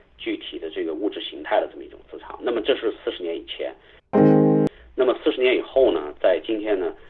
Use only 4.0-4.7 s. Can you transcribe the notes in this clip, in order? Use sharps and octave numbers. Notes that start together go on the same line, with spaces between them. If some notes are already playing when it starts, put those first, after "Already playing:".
D#3 G#3 C4